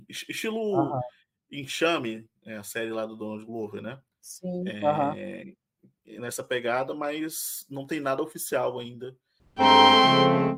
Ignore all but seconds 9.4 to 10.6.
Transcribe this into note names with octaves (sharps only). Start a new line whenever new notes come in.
G2 G#3 A3 C4 G5 A#5 C6
C#3 F3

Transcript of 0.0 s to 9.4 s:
Estilo uhum. Enxame, é a série lá do Donald Glover, né? Sim. É, Nessa pegada, mas não tem nada oficial ainda